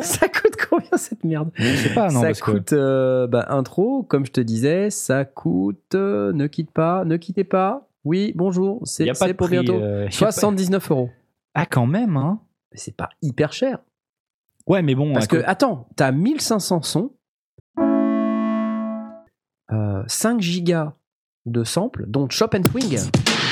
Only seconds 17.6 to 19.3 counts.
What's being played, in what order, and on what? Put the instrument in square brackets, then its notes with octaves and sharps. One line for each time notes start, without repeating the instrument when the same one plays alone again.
[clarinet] A3 [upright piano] C#4 E4